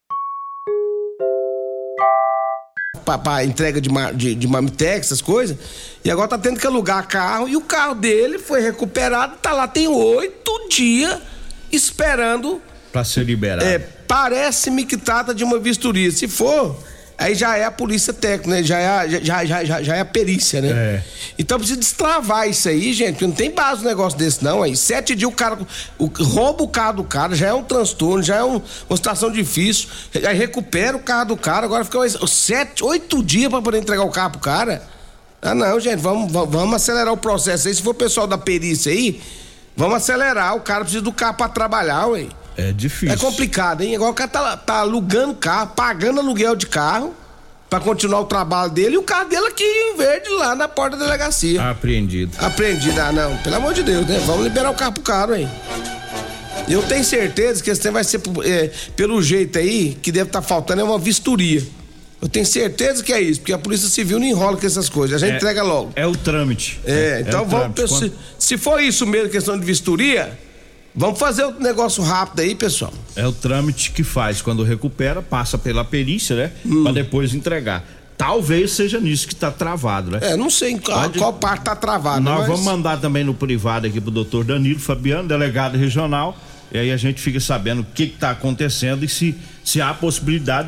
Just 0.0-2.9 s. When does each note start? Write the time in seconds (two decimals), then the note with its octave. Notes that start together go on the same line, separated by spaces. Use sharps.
0.10 C#6
0.67 G#4
1.20 G4 C5 E5
1.98 E5 G5 C6 D6 B6
2.77 G6 G#6 B6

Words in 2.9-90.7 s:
para entrega de, de, de mamitex, essas coisas. E agora tá tendo que alugar carro. E o carro dele foi recuperado, tá lá, tem oito dias esperando. Pra ser liberado. É, parece-me que trata de uma vistoria. Se for, aí já é a polícia técnica, né? Já é, a- já, já, já, já é a perícia, né? É. Então precisa destravar isso aí, gente, porque não tem base um negócio desse, não. Aí sete dias o cara o- rouba o carro do cara, já é um transtorno, já é um- uma situação difícil. Aí recupera o carro do cara, agora fica mais sete, oito dias pra poder entregar o carro pro cara. Ah, não, gente, vamos, vamos, vamos acelerar o processo aí. Se for o pessoal da perícia aí, vamos acelerar. O cara precisa do carro pra trabalhar, ué. É difícil. É complicado, hein? Agora o cara tá, tá alugando carro, pagando aluguel de carro pra continuar o trabalho dele e o carro dele aqui em verde lá na porta da delegacia. Apreendido. Apreendido, ah não, pelo amor de Deus, né? Vamos liberar o carro pro cara, hein? Eu tenho certeza que esse tempo vai ser é, pelo jeito aí, que deve estar faltando é uma vistoria. Eu tenho certeza que é isso, porque a Polícia Civil não enrola com essas coisas, a gente É- entrega logo. É o trâmite. É, então o vamos. trâmite. Se, se for isso mesmo, questão de vistoria, vamos fazer o negócio rápido aí, pessoal. É o trâmite que faz. Quando recupera, passa pela perícia, né? Hum. Pra depois entregar. Talvez seja nisso que tá travado, né? É, não sei em qual, Pode- qual parte tá travada. Nós mas- vamos mandar também no privado aqui pro doutor Danilo Fabiano, delegado regional. E aí a gente fica sabendo o que está acontecendo e se, se há possibilidade